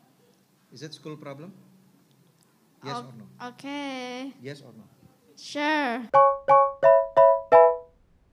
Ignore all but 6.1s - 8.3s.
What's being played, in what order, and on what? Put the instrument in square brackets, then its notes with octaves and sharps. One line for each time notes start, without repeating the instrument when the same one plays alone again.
[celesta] C#5 G#5 C#6
C#5 G#5 C#6
C#5 E5 B5
C#5 E5 B5
B4 E5 G#5 B5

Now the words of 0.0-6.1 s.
Is it school problem? Yes O- or no? Okay. Yes or no? Sure.